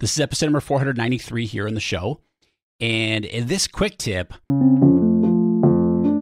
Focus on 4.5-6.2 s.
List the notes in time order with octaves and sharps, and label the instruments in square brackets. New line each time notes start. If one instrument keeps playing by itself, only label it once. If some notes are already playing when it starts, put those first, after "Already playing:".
Already playing: [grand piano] C#3
[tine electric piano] C4
[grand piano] F2 [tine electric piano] C#4
[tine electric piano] A3
[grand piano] F3
F2
D4